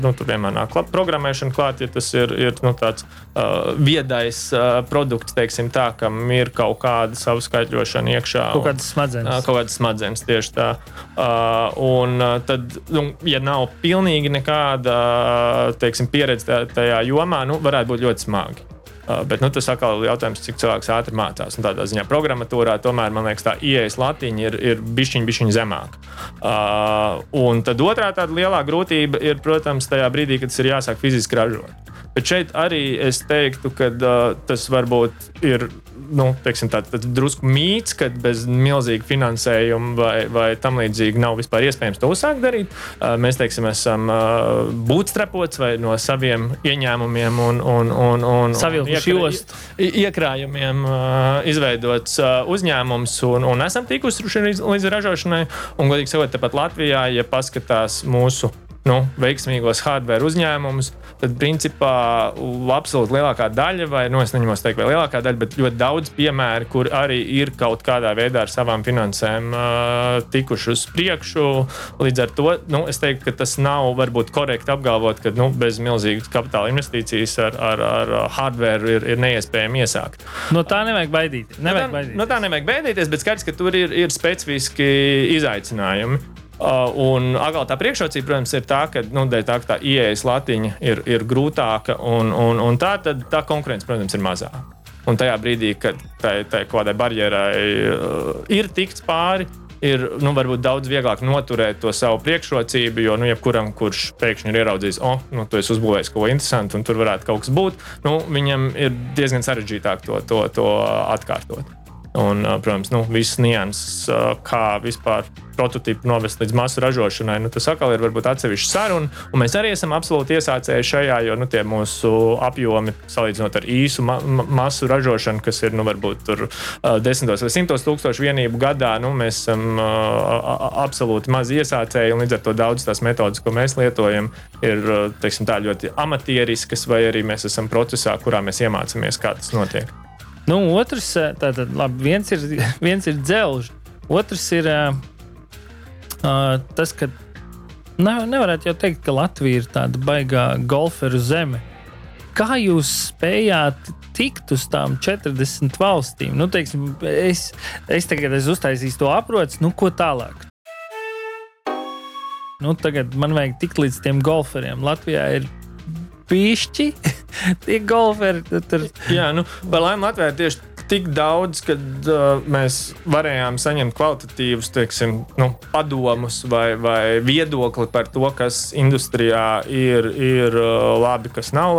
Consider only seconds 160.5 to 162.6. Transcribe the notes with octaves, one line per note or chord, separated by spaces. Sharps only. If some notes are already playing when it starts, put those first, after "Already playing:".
E5
A4
C4 D#4 F#4 C#6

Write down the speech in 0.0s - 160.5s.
Nu, tur vienmēr nāk klāt, programmēšana klāt, ja tas ir, ir nu, tāds uh, viedais uh, produkts, teiksim, tā, kam ir kaut kāda savu skaitļošana iekšā. Kaut kādas smadzenes. Uh, kaut kādas smadzenes tieši tā. Uh, un uh, tad, nu, ja nav pilnīgi nekāda teiksim, pieredze tajā jomā, nu, varētu būt ļoti smagi. Uh, bet nu, tas atkal ir jautājums, cik cilvēks ātri mācās. Un tādā ziņā programmatūrā tomēr man liekas, tā ieejas latiņa ir, ir bišķiņa, bišķiņa zemāka. Uh, un tad otrā tāda lielā grūtība ir, protams, tajā brīdī, kad tas ir jāsāk fiziski ražot. Bet šeit arī es teiktu, ka uh, tas varbūt ir nu, teiksim, tā, drusku mīts, ka bez milzīga finansējuma vai, vai tam līdzīgi nav vispār iespējams to uzsākt darīt. Uh, mēs teiksim, esam uh, būtstrapots vai no saviem ieņēmumiem un, un, un, un, un iekra, iekrājumiem uh, izveidots uzņēmums un, un esam tikuši līdz, līdz ražošanai. Un, godīgi sakot, tepat Latvijā, ja paskatās mūsu nu, veiksmīgos hardware uzņēmumus, tad principā absolūti lielākā daļa, vai nu, es neņemos teikt, vai lielākā daļa, bet ļoti daudz piemēru, kur arī ir kaut kādā veidā ar savām finansēm uh, tikuši uz priekšu. Līdz ar to nu, es teiktu, ka tas nav varbūt korekti apgalvot, ka nu, bez milzīgas kapitāla investīcijas ar, ar, ar hardware ir, ir neiespējami iesākt. No tā nevajag baidīties. Nevajag no tā, baidīties. no tā nevajag baidīties, bet skaidrs, ka tur ir, ir specifiski izaicinājumi. Uh, un atkal tā priekšrocība, protams, ir tā, ka nu, tā, tā ieejas latiņa ir, ir grūtāka, un, un, un tā, tad, tā konkurence, protams, ir mazāka. Un tajā brīdī, kad tai, tai kaut kādai barjerai uh, ir tikts pāri, ir nu, varbūt daudz vieglāk noturēt to savu priekšrocību. Jo, nu, jebkuram, kurš pēkšņi ir ieraudzījis, oh, nu, tu esi uzbūvējis kaut ko interesantu, un tur varētu kaut kas būt, nu, viņam ir diezgan sarežģītāk to, to, to atkārtot. Un, protams, nu, visas nianses, kā vispār prototypu novest līdz masu ražošanai, nu, tas atkal ir varbūt atsevišķa saruna. Mēs arī esam absolūti iesācēji šajā, jo nu, tie mūsu apjomi, salīdzinot ar īsu ma masu ražošanu, kas ir nu, varbūt tur, uh, desmitos vai simtos tūkstošu vienību gadā, nu, mēs esam uh, absolūti mazi iesācēji. Līdz ar to daudz tās metodas, ko mēs lietojam, ir teiksim, ļoti amatieriskas, vai arī mēs esam procesā, kurā mēs iemācāmies, kā tas notiek. Nu, otrs, eh, tātad, labi, viens ir, viens ir dzelžs, otrs ir uh, tas, ka ne, nevarētu jau teikt, ka Latvija ir tāda baigā golferu zeme. Kā jūs spējāt tikt uz tām 40 valstīm? Nu, teiksim, es, es tagad esmu uztaisījis to aproci, nu, ko tālāk.